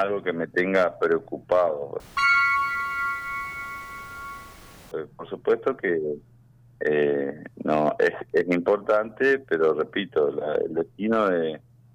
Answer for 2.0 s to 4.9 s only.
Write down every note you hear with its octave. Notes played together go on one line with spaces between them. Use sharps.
C#6 F6 B6 C#7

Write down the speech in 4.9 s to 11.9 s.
Eh, por supuesto que eh, no es, es importante, pero repito, el destino de,